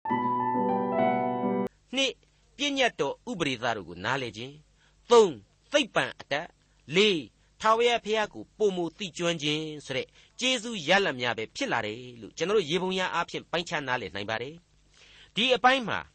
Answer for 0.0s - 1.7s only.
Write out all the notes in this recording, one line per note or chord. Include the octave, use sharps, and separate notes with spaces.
A5
B2 B5
A5
G3 B3
G5
E5
B2 F#5
G3 B3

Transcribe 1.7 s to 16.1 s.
၂ပြည့်ညတ်တော်ဥပရိသတို့ကိုနားလည်ခြင်း၃သိပ္ပံအတတ်၄ထာဝရဘုရားကိုပုံမူသိကျွမ်းခြင်းဆိုတဲ့ကျေးဇူးရလတ်များပဲဖြစ်လာတယ်လို့ကျွန်တော်ရေပုံရအားဖြင့်ပိုင်းခြားနားလည်နိုင်ပါတယ်ဒီအပိုင်းမှာ